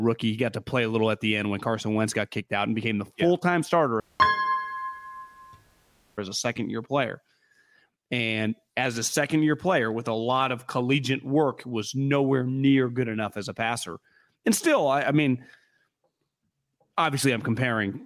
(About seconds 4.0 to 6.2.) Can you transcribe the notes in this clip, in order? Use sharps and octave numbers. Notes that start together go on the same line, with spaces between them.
C6 G#6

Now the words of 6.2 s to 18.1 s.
as a second year player. And as a second year player with a lot of collegiate work, was nowhere near good enough as a passer. And still, I, I mean, obviously, I'm comparing